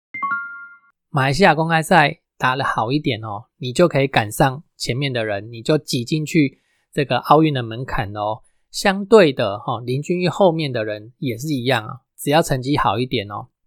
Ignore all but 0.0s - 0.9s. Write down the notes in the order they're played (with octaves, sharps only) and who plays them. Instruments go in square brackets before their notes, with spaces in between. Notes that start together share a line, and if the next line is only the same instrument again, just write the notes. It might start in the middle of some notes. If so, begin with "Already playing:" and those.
[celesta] C7
C#6
F6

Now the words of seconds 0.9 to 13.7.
马来西亚公开赛打得好一点哦，你就可以赶上前面的人，你就挤进去这个奥运的门槛哦。相对的，哈，林俊逸后面的人也是一样啊，只要成绩好一点哦，